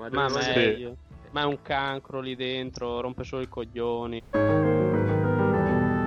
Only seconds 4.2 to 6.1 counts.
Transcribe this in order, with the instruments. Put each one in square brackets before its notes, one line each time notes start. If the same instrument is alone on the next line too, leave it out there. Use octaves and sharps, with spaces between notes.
[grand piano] G#2 [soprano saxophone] C#5
[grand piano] D#3
[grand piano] A#3 [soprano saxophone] C5
[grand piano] F#3
[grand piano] G#2 [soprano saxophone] B4
[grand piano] D#3
[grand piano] B3 [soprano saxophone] A#4
[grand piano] G3
[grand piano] E2 [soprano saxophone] A4
[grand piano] B2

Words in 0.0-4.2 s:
Ma, Ma, dove Sì. Ma è un cancro lì dentro, rompe solo i coglioni.